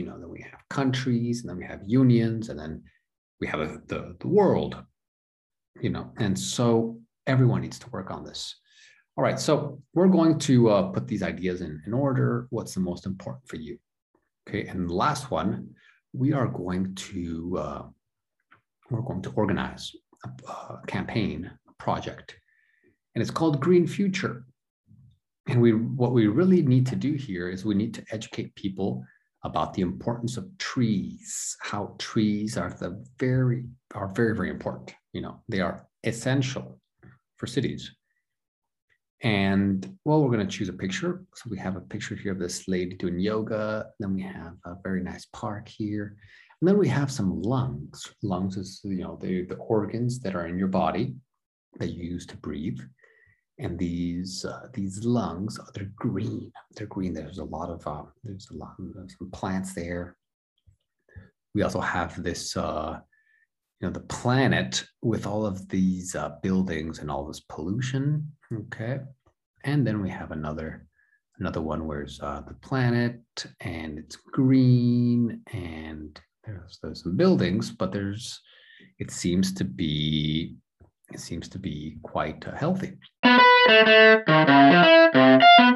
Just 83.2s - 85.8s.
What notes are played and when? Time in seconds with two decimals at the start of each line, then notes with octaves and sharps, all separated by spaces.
83.25 B3
83.38 B4
83.68 A3
83.86 A3
84.28 D#3
84.47 C#3
84.70 F3
84.83 E4
85.15 C3
85.42 F5
85.58 B3